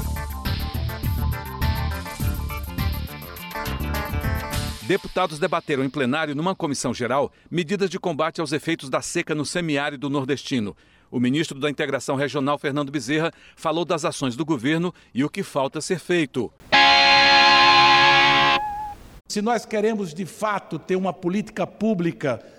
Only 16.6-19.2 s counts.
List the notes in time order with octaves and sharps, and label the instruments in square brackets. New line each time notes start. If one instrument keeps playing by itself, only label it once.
[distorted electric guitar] C#4 F4 [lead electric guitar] G#5